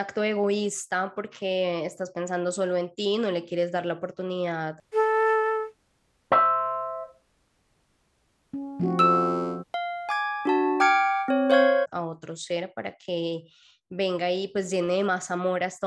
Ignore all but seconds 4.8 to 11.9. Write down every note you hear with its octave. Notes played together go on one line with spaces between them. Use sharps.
A4
C5 E5
C#4
F1 F3 C4 F#4
F2 C5 E6 E7
F5
G#5 D6 G#6
D4 F#4 A5
G5 D6 F6 G#6 C#7 D7
C4 C#5
C5 C#5 F5 C#6 G#6